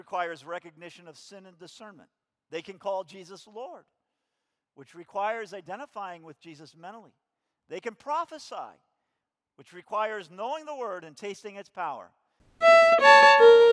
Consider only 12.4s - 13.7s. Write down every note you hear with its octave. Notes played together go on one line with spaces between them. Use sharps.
E5
C#5 A5
A#4